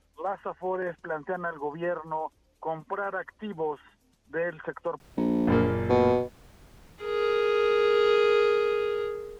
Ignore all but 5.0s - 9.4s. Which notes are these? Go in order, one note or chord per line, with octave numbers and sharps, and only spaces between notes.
A#1
F#1 A#2 A#3
B2
G#4 A#4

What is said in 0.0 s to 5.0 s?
Las Afores plantean al gobierno comprar activos del sector